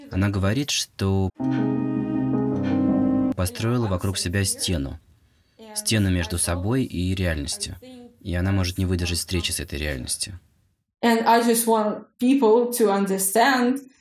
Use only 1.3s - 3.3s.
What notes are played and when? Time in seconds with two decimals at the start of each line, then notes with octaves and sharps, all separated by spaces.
1.39 C3 D#4
1.58 G#3
1.76 G#3
1.96 C#2
2.14 C3
2.33 G#3
2.52 G2 C4
2.70 D#3
2.89 G#1